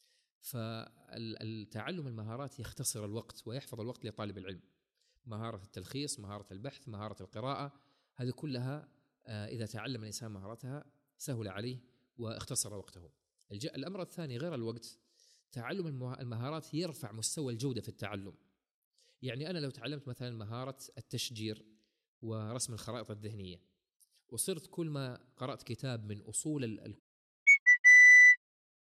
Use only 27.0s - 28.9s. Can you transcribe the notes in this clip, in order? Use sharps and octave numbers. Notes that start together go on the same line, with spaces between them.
C#7
B6
B6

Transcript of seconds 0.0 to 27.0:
فالتعلم المهارات يختصر الوقت ويحفظ الوقت لطالب العلم. مهارة التلخيص مهارة البحث مهارة القراءة هذه كلها آه، إذا تعلم الإنسان مهارتها سهل عليه واختصر وقته. الأمر الثاني غير الوقت تعلم المهارات يرفع مستوى الجودة في التعلم. يعني أنا لو تعلمت مثلا مهارة التشجير ورسم الخرائط الذهنية وصرت كل ما قرأت كتاب من أصول